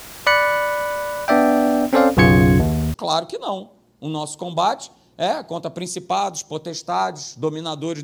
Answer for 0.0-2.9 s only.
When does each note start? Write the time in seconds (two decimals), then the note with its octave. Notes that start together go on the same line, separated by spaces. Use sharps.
0.27 D5 B5 F#6 C#7
1.28 B3 D4 D5 E5 G5
1.93 C4 C#4 A4 C5 D5 F5
2.17 B1 F#2 C#3 F4 G#6 C#7
2.59 D#2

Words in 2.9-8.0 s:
Claro que não. O nosso combate é contra principados, potestades, dominadores